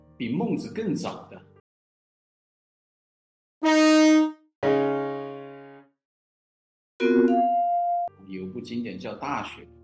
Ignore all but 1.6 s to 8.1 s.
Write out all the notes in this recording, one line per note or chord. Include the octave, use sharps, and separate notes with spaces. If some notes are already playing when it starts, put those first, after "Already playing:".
D#4
C#3 G#3 C#4 D#4
B3 C4 F4 F#4 A#4
F5